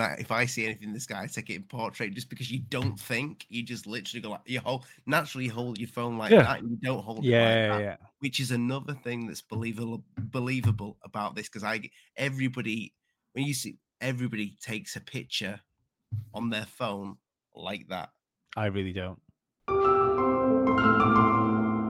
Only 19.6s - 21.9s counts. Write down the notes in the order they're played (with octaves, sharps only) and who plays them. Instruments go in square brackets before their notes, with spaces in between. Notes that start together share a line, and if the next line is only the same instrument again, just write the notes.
[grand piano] G4 [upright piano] D6
[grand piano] G4 [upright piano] E6
[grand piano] G4 [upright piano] D6
[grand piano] C4 [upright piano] C6
[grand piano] C4
A3
[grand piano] A2 [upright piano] C6
[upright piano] F6
[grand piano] A2 [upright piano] E6
[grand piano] A2 [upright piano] D6
[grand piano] A2 [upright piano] C6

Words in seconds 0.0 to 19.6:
I if I see anything in the sky, I take it in portrait just because you don't think, you just literally go like you hold naturally hold your phone like Yeah. that, and you don't hold it yeah, like yeah, that, yeah. which is another thing that's believable believable about this because I everybody when you see everybody takes a picture on their phone like that. I really don't.